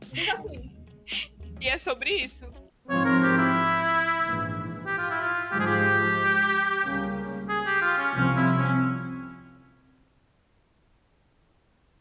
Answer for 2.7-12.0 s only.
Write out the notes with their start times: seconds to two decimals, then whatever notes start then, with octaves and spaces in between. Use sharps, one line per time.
2.89 G#2 F3 C4 C#5
3.05 A#4
3.22 G4
3.38 E4
4.21 A#1 G#2 E3
4.86 G4
4.98 F4
5.10 E4
5.21 F4
5.51 G#2 F3 G#3 G4
5.60 G#4
5.67 G4
6.83 C#2 C#3 G3 A#3 C#4
7.49 G#4
7.66 G4
7.82 F4
7.98 C#4
8.15 C2 C3 F3 C4 C#4
8.37 E4
8.58 C#4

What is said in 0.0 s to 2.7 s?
Diz assim. E é sobre isso.